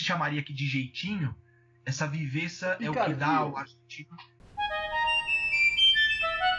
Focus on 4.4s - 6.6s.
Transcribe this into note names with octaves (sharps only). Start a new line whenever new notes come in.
G#5
D#5
A#5
F7
E7
D7
G7
A6
E7
E5
F#5